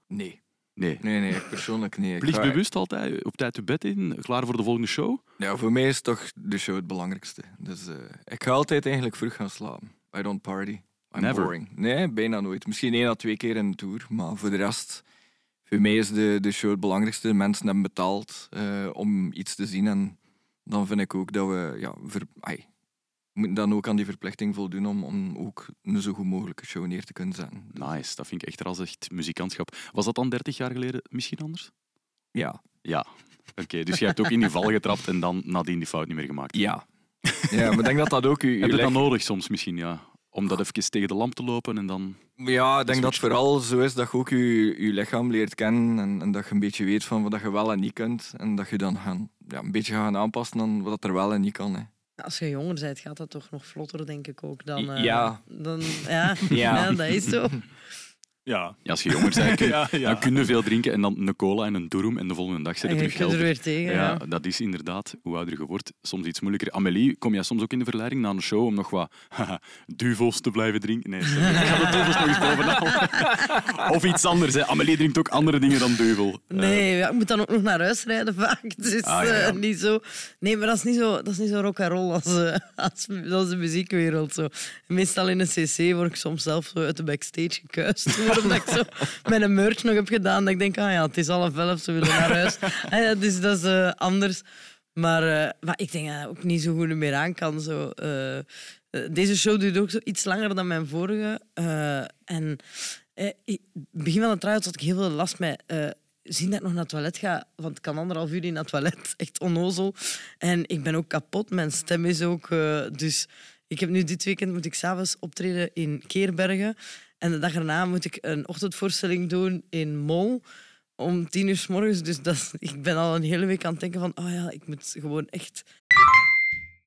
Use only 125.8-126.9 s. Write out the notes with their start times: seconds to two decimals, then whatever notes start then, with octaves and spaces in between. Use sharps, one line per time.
125.91 B6
125.97 D6
126.02 E6
126.08 C6
126.14 C7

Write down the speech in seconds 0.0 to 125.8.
Nee. Nee. Nee, nee, ik persoonlijk nee. Ik Plicht ga- bewust altijd, op tijd je bed in, klaar voor de volgende show? Ja, voor mij is toch de show het belangrijkste. Dus eh, ik ga altijd eigenlijk vroeg gaan slapen. I don't party. I'm Never. boring. Nee, bijna nooit. Misschien één à twee keer in een tour, maar voor de rest... Voor mij is de, de show het belangrijkste. Mensen hebben betaald eh, om iets te zien en dan vind ik ook dat we... Ja, ver, ai, we moeten dan ook aan die verplichting voldoen om, om ook een zo goed mogelijke show neer te kunnen zetten. Nice, dat vind ik echt als echt muzikantschap. Was dat dan 30 jaar geleden misschien anders? Ja. Ja. Oké, dus jij hebt ook in die val getrapt en dan nadien die fout niet meer gemaakt. Ja. Ja, maar ik denk dat dat ook... u- Heb uw je dat leg- nodig soms misschien, ja? Om dat even tegen de lamp te lopen en dan... Ja, ik denk dat het vooral zo is dat je ook je, je lichaam leert kennen en, en dat je een beetje weet van wat je wel en niet kunt. En dat je dan gaan, ja, een beetje gaat gaan aanpassen aan wat er wel en niet kan. Hè. Als je jonger bent, gaat dat toch nog vlotter, denk ik ook. Dan, Ja. Dan, ja. Ja. ja. dat is zo. Ja, Ja, als je jonger bent, kun, Ja, ja. dan kun je veel drinken en dan een cola en een durum en de volgende dag zit terug er helder. weer tegen. Ja, Ja. dat is inderdaad, hoe ouder je wordt, soms iets moeilijker. Amélie, kom jij soms ook in de verleiding na een show om nog wat haha, duvels te blijven drinken? Nee, sorry, ik ga de duvels nog eens bovenal. Of iets anders. Hè. Amélie drinkt ook andere dingen dan duvel. Nee, ja, ik moet dan ook nog naar huis rijden vaak. Dus Ah, ja, ja. eh, niet zo. Nee, maar dat is niet zo, dat is niet zo rock and roll als, eh, als, als de muziekwereld. Zo. Meestal in een cc word ik soms zelf zo uit de backstage gekuist. Omdat ik zo een merch nog heb gedaan. Dat ik denk, ah ja, het is half elf, ze willen naar huis. Ah ja, dus dat is eh, anders. Maar, eh, maar ik denk dat ik ook niet zo goed meer aan kan. Zo. eh, deze show duurt ook zo iets langer dan mijn vorige. en begin van de try-out had ik heel veel last met... zien dat ik nog naar het toilet ga, want ik kan anderhalf uur in het toilet. Echt onnozel. En ik ben ook kapot. Mijn stem is ook... dus ik heb nu dit weekend moet ik s'avonds optreden in Keerbergen. En de dag erna moet ik een ochtendvoorstelling doen in Mol om tien uur s morgens. Dus dat, ik ben al een hele week aan het denken van, oh ja, ik moet gewoon echt